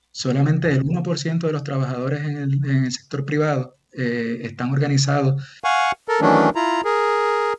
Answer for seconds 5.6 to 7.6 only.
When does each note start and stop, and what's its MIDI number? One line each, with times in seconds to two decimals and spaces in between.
5.64 5.92 77
5.64 5.92 78
5.64 5.92 80
5.64 5.92 85
6.08 6.21 69
6.08 6.21 70
6.21 6.49 51
6.21 6.49 52
6.21 6.49 54
6.21 6.49 57
6.21 6.49 61
6.21 6.49 62
6.55 6.81 64
6.55 6.81 65
6.55 6.81 82
6.84 7.53 68
6.84 7.53 70